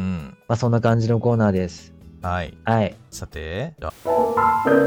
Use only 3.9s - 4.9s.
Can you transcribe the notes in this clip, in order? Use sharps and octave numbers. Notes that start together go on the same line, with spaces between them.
B4 E5 G#5 A5
A#3
A5 B5 C6 E6 F6
C#3 B3 A#4 D5 D#6 G6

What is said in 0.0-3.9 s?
まあそんな感じのコーナーです。はい。はい。さて。